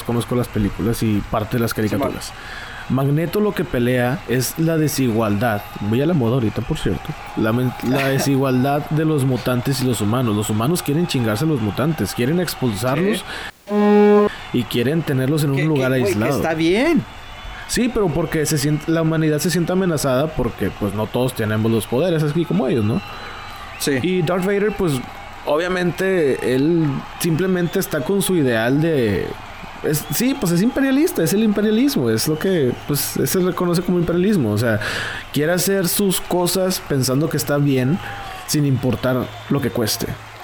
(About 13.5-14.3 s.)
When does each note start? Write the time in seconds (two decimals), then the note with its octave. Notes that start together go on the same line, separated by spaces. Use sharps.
13.71 G#3